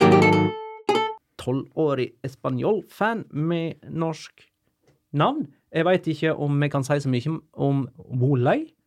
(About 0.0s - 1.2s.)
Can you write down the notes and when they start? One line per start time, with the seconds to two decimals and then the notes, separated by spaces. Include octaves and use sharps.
0.01 G#2 D#3 F#3 A#3 G4
0.12 G4
0.22 A4
0.33 A4
0.89 G#4
0.95 A4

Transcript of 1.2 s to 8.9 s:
tolvårig Español-fan med norsk navn. Jeg veit ikke om vi kan si så mye om Bolei.